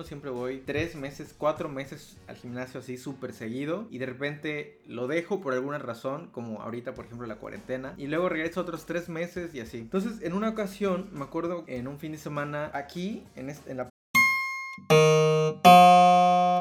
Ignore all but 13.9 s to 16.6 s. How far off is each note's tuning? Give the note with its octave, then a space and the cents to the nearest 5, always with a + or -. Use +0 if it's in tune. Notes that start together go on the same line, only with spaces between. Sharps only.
C6 +35
D#3 +0
F3 +40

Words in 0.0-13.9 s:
siempre voy tres meses, cuatro meses al gimnasio así súper seguido y de repente lo dejo por alguna razón, como ahorita por ejemplo la cuarentena, y luego regreso otros tres meses y así. Entonces en una ocasión, me acuerdo en un fin de semana, aquí, en, en la